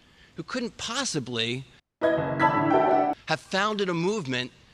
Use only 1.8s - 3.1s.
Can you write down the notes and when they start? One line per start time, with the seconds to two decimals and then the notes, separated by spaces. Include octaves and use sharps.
2.01 E4 B4 D#5 G#6
2.17 F#1
2.40 D5 A5 B5 E6 G#6 B6
2.54 A2 D3
2.70 F#4 A4 E5 F#5 G5
2.88 D4 E5 F#5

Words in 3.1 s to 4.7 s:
have founded a movement